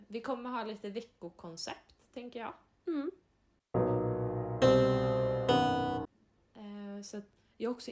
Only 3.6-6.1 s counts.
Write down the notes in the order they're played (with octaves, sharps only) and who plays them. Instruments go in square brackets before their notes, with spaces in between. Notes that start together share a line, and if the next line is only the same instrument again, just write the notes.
[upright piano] B1 A#2 F#3 B3 D#4
[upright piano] C2 B2 G3 [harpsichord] C4
[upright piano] G#1 F#2 D#3 [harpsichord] B3